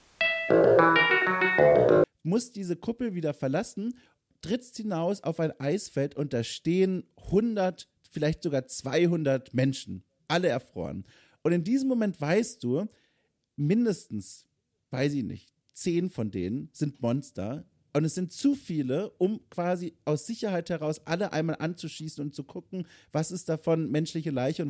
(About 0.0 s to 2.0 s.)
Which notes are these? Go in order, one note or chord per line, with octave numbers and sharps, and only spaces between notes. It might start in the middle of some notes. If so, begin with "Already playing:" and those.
E5
A1
A#1
E3
A#4
F#4
F#3
F#4
D2
B1
G#1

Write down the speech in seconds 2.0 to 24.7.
musst diese Kuppel wieder verlassen, trittst hinaus auf ein Eisfeld und da stehen 100, vielleicht sogar 200 Menschen, alle erfroren. Und in diesem Moment weißt du, mindestens, weiß ich nicht, zehn von denen sind Monster, und es sind zu viele, um quasi aus Sicherheit heraus alle einmal anzuschießen und zu gucken, was ist davon menschliche Leiche und